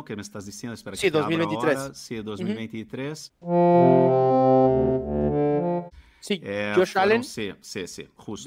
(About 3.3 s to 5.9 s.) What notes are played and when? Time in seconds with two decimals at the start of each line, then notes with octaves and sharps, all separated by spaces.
3.44 F3
3.74 C3
4.03 C4
4.33 C3
4.63 D2
4.93 D2
5.23 D3
5.52 F3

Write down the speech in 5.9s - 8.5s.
Uh -huh. Sí, eh, Josh fueron, Allen. Sí, sí, sí, justo.